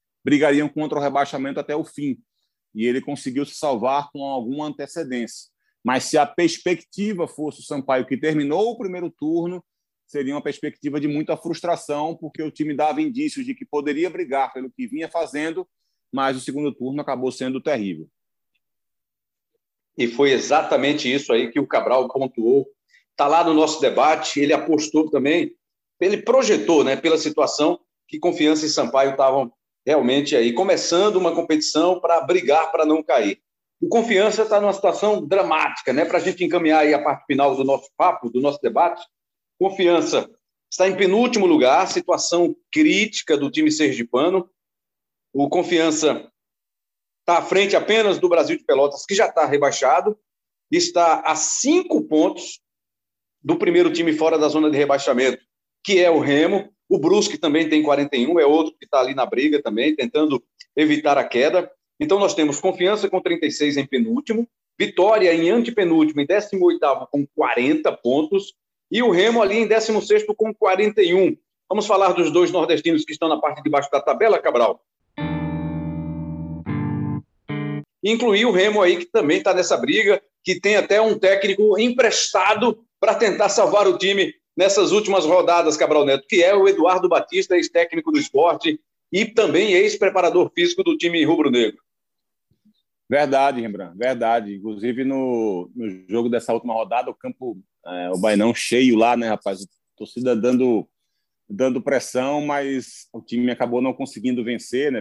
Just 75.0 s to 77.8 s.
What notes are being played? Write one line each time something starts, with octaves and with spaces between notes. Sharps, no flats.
E2 D#3 D4
G2 A#2 D3
D3 G#3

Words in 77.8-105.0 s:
Incluir o Remo aí, que também está nessa briga, que tem até um técnico emprestado para tentar salvar o time nessas últimas rodadas, Cabral Neto, que é o Eduardo Batista, ex-técnico do esporte e também ex-preparador físico do time rubro-negro. Verdade, Rembrandt, verdade. Inclusive no, no jogo dessa última rodada, o campo, é, o Bainão cheio lá, né, rapaz? A torcida dando, dando pressão, mas o time acabou não conseguindo vencer, né?